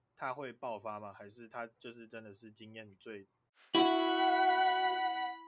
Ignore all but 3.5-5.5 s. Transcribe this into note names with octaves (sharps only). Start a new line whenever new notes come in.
E4 F#4 F#5 B5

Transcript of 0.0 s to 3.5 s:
他会爆发吗？还是他就是真的是经验最